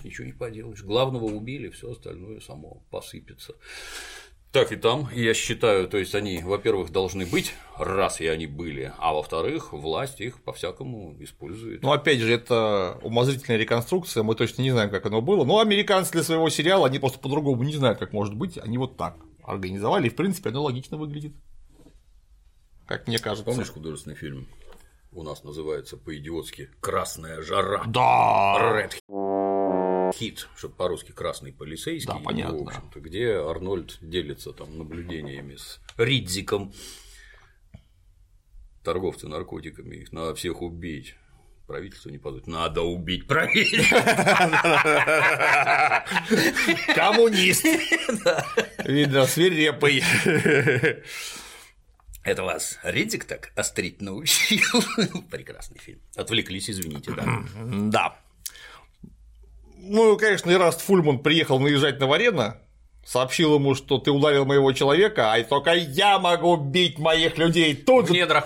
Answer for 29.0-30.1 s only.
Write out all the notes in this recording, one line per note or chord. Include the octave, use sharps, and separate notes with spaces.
G2
F#2